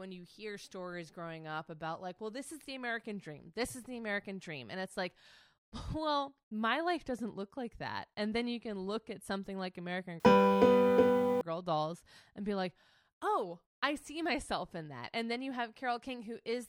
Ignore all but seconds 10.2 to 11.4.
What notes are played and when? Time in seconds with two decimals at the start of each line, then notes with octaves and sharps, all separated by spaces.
10.25 G3 B4
10.62 B3
10.98 B3